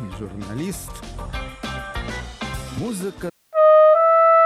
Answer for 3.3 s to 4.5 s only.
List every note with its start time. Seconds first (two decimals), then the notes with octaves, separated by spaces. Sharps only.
3.55 D#5
3.95 E5